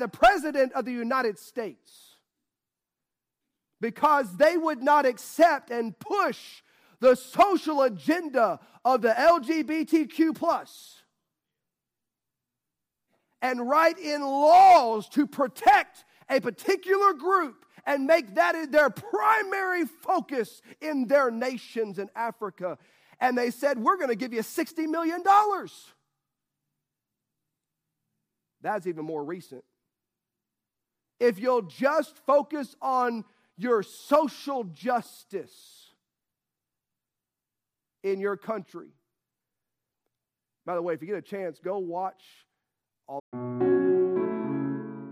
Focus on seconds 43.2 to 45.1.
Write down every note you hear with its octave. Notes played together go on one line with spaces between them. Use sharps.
B2
F#3 C#4 F#4
F#3
A3 E4
C#3